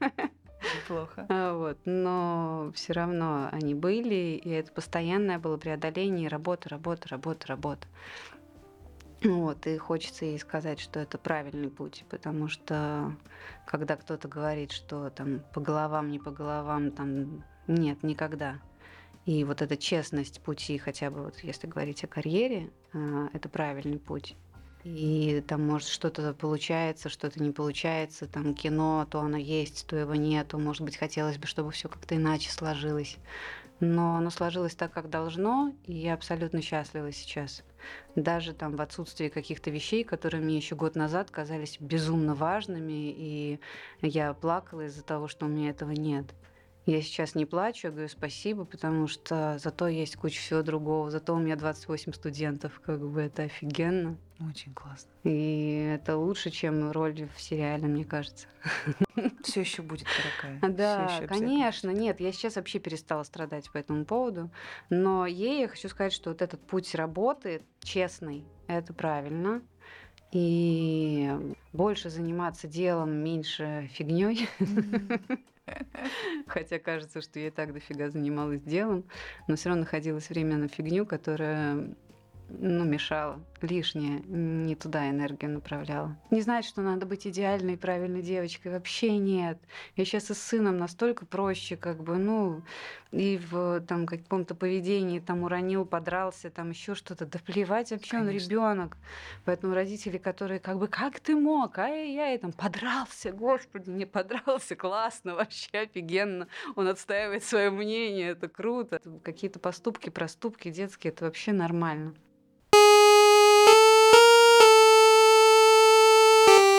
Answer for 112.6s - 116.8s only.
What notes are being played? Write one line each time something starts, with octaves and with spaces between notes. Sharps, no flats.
G#4
A4
A#4
A4
G4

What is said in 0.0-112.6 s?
Плохо. А, вот. Но все равно они были, и это постоянное было преодоление, работа, работа, работа, работа. Вот, и хочется ей сказать, что это правильный путь, потому что когда кто-то говорит, что там по головам, не по головам, там Нет, никогда. И вот эта честность пути, хотя бы вот если говорить о карьере, а, это правильный путь. И там может что-то получается, что-то не получается, там кино, то оно есть, то его нету, может быть, хотелось бы, чтобы все как-то иначе сложилось. Но оно сложилось так, как должно, и я абсолютно счастлива сейчас. Даже там в отсутствии каких-то вещей, которые мне еще год назад казались безумно важными, и я плакала из-за того, что у меня этого нет. Я сейчас не плачу, я говорю спасибо, потому что зато есть куча всего другого. Зато у меня 28 студентов, как бы это офигенно. Очень классно. И это лучше, чем роль в сериале, мне кажется. Все еще будет дорогая. Да, конечно. Нет, я сейчас вообще перестала страдать по этому поводу. Но ей я хочу сказать, что вот этот путь работы честный, это правильно и больше заниматься делом, меньше фигней. Хотя кажется, что я и так дофига занималась делом, но все равно находилось время на фигню, которая ну, мешала, лишнее, не туда энергию направляла. Не знать, что надо быть идеальной, правильной девочкой, вообще нет. Я сейчас и с сыном настолько проще, как бы, ну, и в там каком-то поведении там уронил, подрался, там еще что-то. Да плевать вообще, Конечно. он ребенок. Поэтому родители, которые как бы, как ты мог, а я там подрался, господи, не подрался, классно, вообще офигенно. Он отстаивает свое мнение, это круто. Какие-то поступки, проступки детские, это вообще нормально.